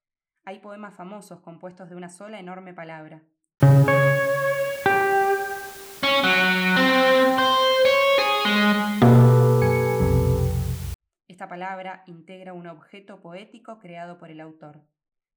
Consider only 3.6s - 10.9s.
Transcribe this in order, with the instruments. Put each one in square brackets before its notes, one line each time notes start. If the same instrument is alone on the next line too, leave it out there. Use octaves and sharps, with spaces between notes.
[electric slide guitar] C#3
C#5
G4
[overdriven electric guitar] C#4
F#3
C4
C5
C#5
G#4
G#3
[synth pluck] B2 A#3 [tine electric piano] G4 A4 B4
[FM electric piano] F#2 G#5 C#7
B1 F2 C3